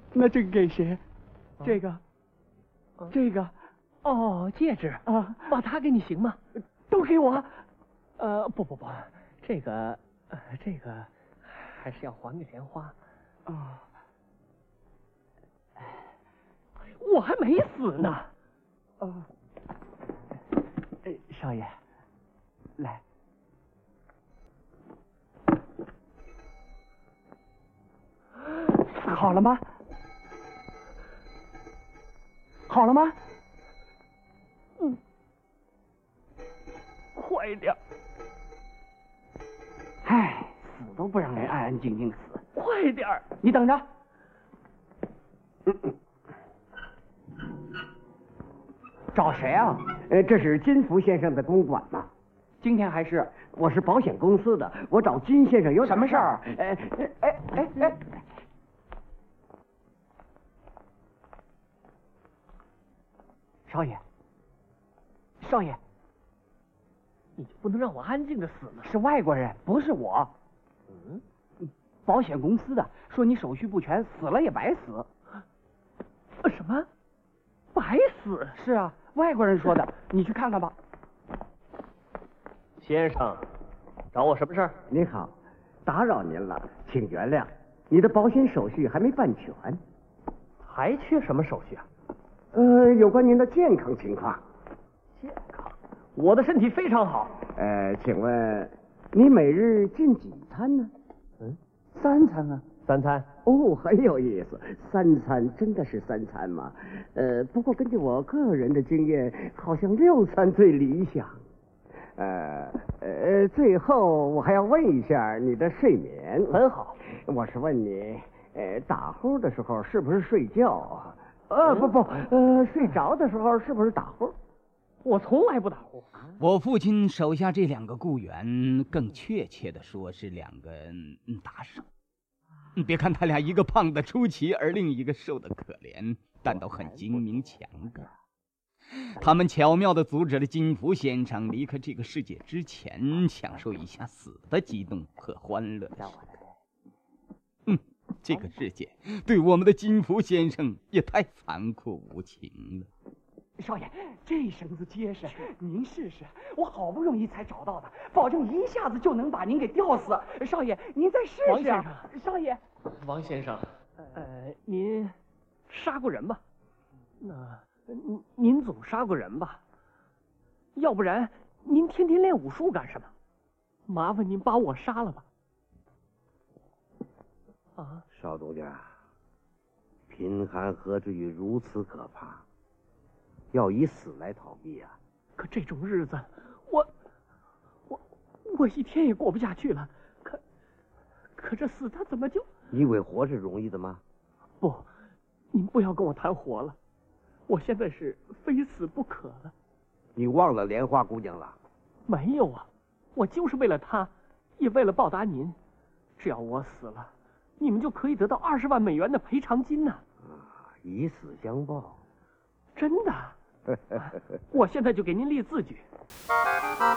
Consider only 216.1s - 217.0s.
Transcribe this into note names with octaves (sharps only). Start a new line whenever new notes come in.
A#4 D#5 F5 C#6
G4 C5 F5 F#5 G#5
D4 G#4 G5
A#3 G4 A#4 C5 B5 E6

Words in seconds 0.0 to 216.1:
那这个给谁？这个，这个哦，戒指啊，把它给你行吗？都给我。呃，不不不，这个呃这个还是要还给莲花。啊，我还没死呢。啊，哎，少爷，来，好了吗？好了吗？嗯，快点，哎，死都不让人安安静静死。快点儿！你等着。找谁啊？呃，这是金福先生的公馆吗？今天还是我是保险公司的，我找金先生有什么事儿？哎哎哎哎哎！少爷，少爷，你就不能让我安静的死吗？是外国人，不是我。嗯，保险公司的说你手续不全，死了也白死。什么？是啊，外国人说的，你去看看吧。先生，找我什么事儿？您好，打扰您了，请原谅，你的保险手续还没办全。还缺什么手续啊？呃，有关您的健康情况。健康？我的身体非常好。呃，请问你每日进几餐呢？嗯，三餐啊。三餐？哦，很有意思。三餐真的是三餐吗？呃，不过根据我个人的经验，好像六餐最理想。呃呃，最后我还要问一下你的睡眠。很好。我是问你，呃，打呼的时候是不是睡觉啊？呃，不不，呃，睡着的时候是不是打呼？我从来不打呼。我父亲手下这两个雇员，更确切的说是两个嗯打手。别看他俩一个胖的出奇，而另一个瘦的可怜，但都很精明强干。他们巧妙的阻止了金福先生离开这个世界之前，享受一下死的激动和欢乐。嗯，这个世界对我们的金福先生也太残酷无情了。少爷，这绳子结实，您试试。我好不容易才找到的，保证一下子就能把您给吊死。少爷，您再试试。王先生，少爷，王先生，呃，您杀过人吧？那您您总杀过人吧？要不然您天天练武术干什么？麻烦您把我杀了吧。啊，少东家，贫寒何至于如此可怕？要以死来逃避啊！可这种日子，我我我一天也过不下去了。可可这死他怎么就……你以为活是容易的吗？不，您不要跟我谈活了，我现在是非死不可了。你忘了莲花姑娘了？没有啊，我就是为了她，也为了报答您。只要我死了，你们就可以得到二十万美元的赔偿金呢、啊！以死相报，真的。我现在就给您立字据，